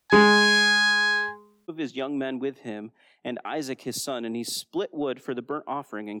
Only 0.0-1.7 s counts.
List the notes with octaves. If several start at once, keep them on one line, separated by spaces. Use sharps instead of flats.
G#3 G#5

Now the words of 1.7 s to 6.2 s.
of his young men with him and Isaac his son, and he split wood for the burnt offering and